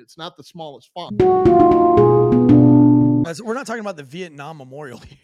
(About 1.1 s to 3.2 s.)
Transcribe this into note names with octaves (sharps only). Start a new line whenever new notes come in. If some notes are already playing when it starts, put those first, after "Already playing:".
Already playing: A#2 G#3
F#4
D#3 F#3 A#3 F4
D#4
F4
B2 G#3 G#4
B3
B2 G#3 D4
D3 G#3